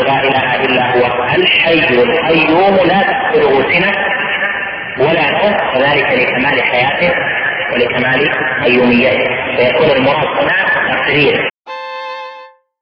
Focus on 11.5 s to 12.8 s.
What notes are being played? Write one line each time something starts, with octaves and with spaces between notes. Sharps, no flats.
C5 A5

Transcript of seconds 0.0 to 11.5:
لا إله إلا هو الحي القيوم لا تأخذه سنة ولا نوم وذلك لكمال حياته ولكمال قيوميته فيكون المراد هنا تقرير